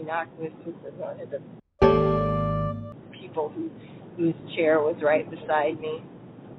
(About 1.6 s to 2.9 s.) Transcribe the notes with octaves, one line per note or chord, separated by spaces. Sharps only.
G#1 A#3 G4 A4 C#5 D5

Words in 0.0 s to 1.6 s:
Knakmuhs was one of the